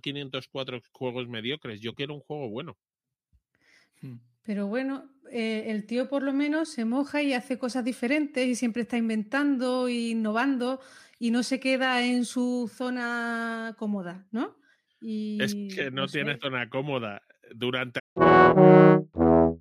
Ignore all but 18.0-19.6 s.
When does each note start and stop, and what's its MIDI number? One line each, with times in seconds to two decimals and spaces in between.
18.18 18.50 34
18.18 18.50 40
18.18 18.50 47
18.18 18.50 52
18.18 18.50 54
18.18 18.50 66
18.55 18.95 51
18.55 18.95 54
19.17 19.47 40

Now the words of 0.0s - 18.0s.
504 juegos mediocres? Yo quiero un juego bueno. Hmm. Pero bueno, eh, el tío por lo menos se moja y hace cosas diferentes y siempre está inventando e innovando y no se queda en su zona cómoda, ¿no? Es que no, tiene zona cómoda. Durante